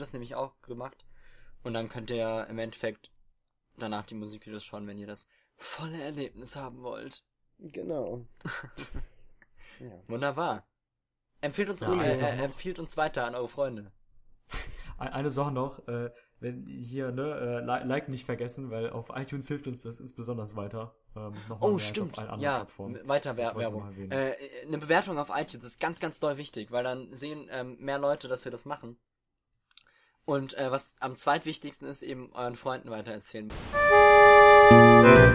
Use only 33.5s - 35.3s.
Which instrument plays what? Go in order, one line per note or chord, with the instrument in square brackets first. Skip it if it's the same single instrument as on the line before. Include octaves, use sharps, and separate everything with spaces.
[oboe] D5
[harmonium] G#4
[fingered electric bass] A#2
[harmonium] C3 B4 [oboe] C4
[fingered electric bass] A#1 [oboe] G4